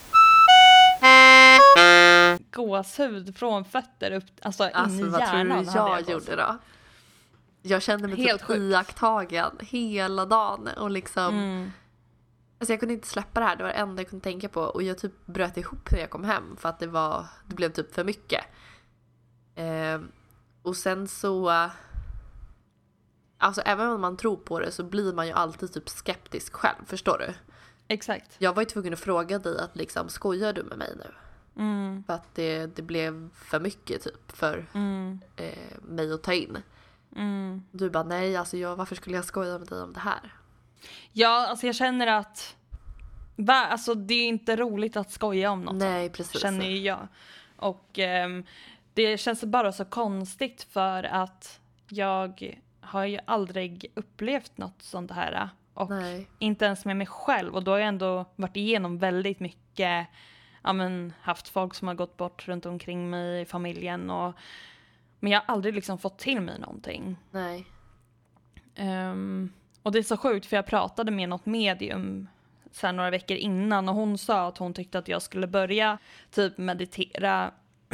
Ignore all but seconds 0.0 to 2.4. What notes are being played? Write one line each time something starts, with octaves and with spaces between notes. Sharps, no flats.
E6
F#5
C4
C#5
F3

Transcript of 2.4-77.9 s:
gåshud från fötter upp, alltså, in Alltså i vad tror hjärnan. du jag gåshud. gjorde då? Jag kände mig Helt typ sjukt. iakttagen hela dagen och liksom Mm. Alltså jag kunde inte släppa det här, det var det enda jag kunde tänka på och jag typ bröt ihop när jag kom hem för att det var, det blev typ för mycket. Ehm, och sen så, alltså även om man tror på det så blir man ju alltid typ skeptisk själv, förstår du? Exakt. Jag var ju tvungen att fråga dig att liksom, skojar du med mig nu? Mm. För att det, det blev för mycket typ för Mm. eh, mig att ta in. Mm. Du bara nej, alltså jag, varför skulle jag skoja med dig om det här? Ja, alltså jag känner att va, alltså det är inte roligt att skoja om något nej, precis. känner ju jag. Och ehm, det känns bara så konstigt för att jag har ju aldrig upplevt något sånt här. Och Nej. inte ens med mig själv. Och då har jag ändå varit igenom väldigt mycket, ja men haft folk som har gått bort runt omkring mig i familjen. Och, men jag har aldrig liksom fått till mig någonting. Nej. Ehm, och det är så sjukt för jag pratade med något medium sen några veckor innan och hon sa att hon tyckte att jag skulle börja typ meditera